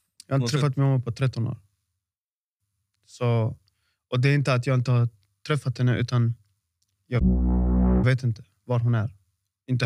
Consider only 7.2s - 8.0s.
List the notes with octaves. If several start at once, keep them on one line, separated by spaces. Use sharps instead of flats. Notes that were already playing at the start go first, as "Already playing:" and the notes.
B1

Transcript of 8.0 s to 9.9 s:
vet inte var hon är. Inte